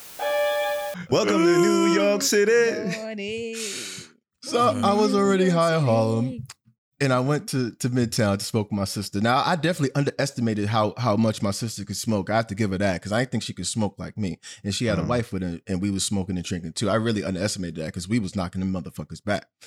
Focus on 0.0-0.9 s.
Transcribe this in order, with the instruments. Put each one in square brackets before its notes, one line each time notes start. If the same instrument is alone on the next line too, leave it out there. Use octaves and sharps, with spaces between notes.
[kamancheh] D5 G#5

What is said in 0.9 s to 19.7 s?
Welcome to New York City. City. so I was already high in Harlem, and I went to to Midtown to smoke with my sister. Now I definitely underestimated how how much my sister could smoke. I have to give her that because I didn't think she could smoke like me, and she had a Mhm. wife with her, and we was smoking and drinking too. I really underestimated that because we was knocking the motherfuckers back.